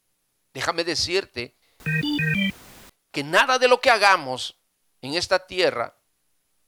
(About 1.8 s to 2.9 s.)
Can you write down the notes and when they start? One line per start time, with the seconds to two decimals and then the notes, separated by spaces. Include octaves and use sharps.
1.86 D#3
2.03 D4
2.19 D#3
2.35 G3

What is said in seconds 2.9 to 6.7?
que nada de lo que hagamos en esta tierra